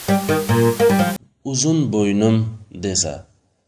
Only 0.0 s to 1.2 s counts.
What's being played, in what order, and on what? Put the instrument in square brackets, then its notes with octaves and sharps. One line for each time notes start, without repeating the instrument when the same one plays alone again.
[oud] G3
D#3
A#2
A#3
G3
F3